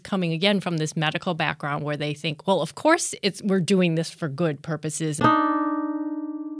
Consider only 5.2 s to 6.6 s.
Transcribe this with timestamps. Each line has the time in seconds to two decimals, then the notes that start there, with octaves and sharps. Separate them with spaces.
5.21 D4 D#4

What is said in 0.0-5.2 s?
coming again from this medical background where they think, well, of course it's we're doing this for good purposes,